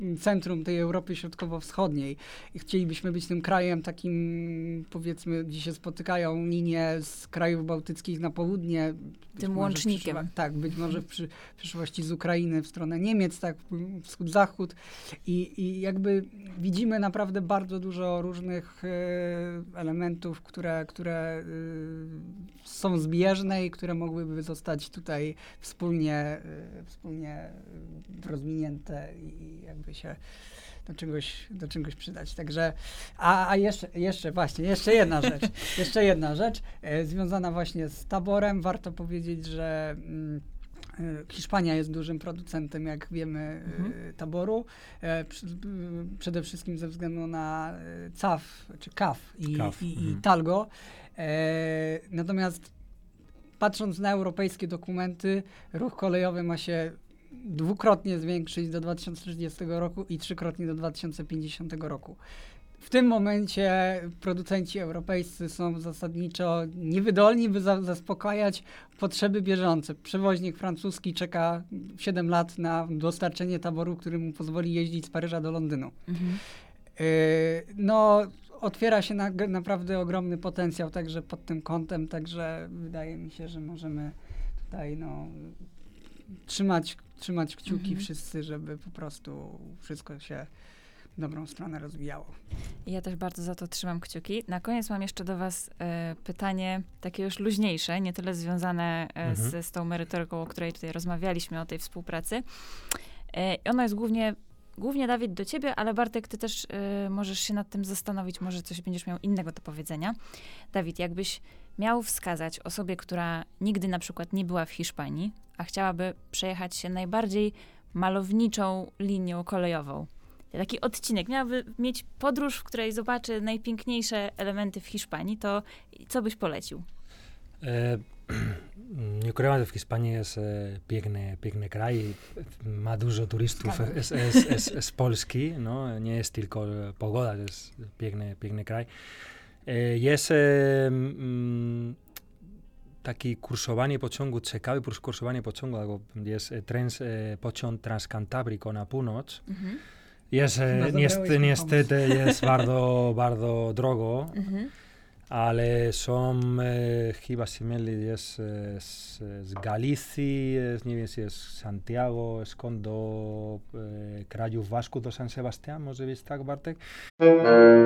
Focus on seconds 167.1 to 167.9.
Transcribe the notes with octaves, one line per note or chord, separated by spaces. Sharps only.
E3
A#2